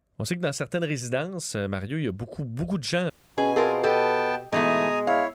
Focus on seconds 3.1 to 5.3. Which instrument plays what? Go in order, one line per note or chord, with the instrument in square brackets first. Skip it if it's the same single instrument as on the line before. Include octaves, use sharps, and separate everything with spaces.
[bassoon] B2 [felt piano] C#4 [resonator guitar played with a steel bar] G#4 [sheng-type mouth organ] G#5
[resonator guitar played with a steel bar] C4 F4 A#4 [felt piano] G#4 A5
[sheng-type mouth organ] B3 G5 A5 [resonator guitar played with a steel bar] G4 D#5 [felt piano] A4
[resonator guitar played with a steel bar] G#2 E3 A3 [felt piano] B2 [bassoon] G#3 [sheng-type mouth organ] G#5 A#5 D#6
[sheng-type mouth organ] E4 C#5 [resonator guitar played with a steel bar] F5